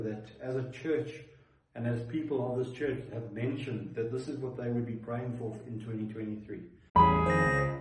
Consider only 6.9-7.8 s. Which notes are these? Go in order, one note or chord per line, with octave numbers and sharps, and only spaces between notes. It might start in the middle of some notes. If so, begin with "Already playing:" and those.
A1 E2 G3 G#4 B5
F2 D#3 C5 A#6
C#2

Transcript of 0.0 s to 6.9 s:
that, as a church and as people of this church have mentioned, that this is what they would be praying for in 2023.